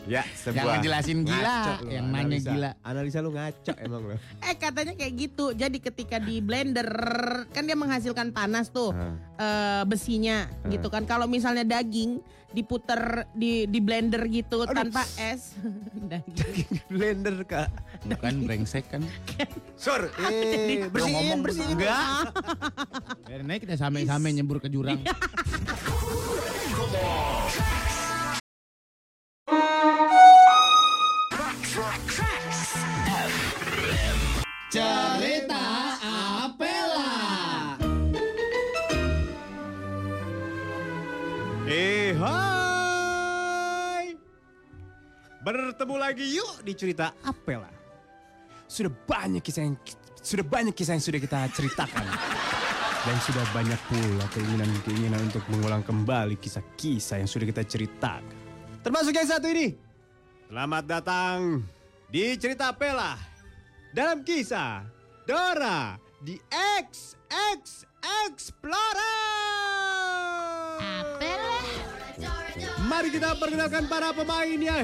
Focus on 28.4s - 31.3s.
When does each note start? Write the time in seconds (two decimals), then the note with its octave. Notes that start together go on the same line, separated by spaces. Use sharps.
29.48 D#4
30.09 F#5
30.48 D#6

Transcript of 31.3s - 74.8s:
Cerita Apela. Eh, hai. Bertemu lagi yuk di cerita Apela. Sudah banyak kisah yang sudah banyak kisah yang sudah kita ceritakan. Dan sudah banyak pula keinginan-keinginan untuk mengulang kembali kisah-kisah yang sudah kita ceritakan. Termasuk yang satu ini. Selamat datang di cerita Apela. Dalam kisah Dora di XX Explorer. Mari kita perkenalkan para pemainnya.